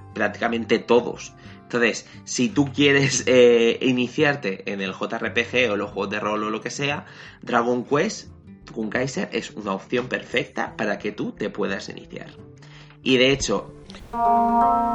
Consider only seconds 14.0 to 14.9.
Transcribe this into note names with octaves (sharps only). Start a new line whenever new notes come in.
A#3
G#3
G#3
A#3
C4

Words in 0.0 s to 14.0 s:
Prácticamente todos. Entonces, si tú quieres eh, iniciarte en el JRPG o los juegos de rol o lo que sea, Dragon Quest con Kaiser es una opción perfecta para que tú te puedas iniciar. Y de hecho...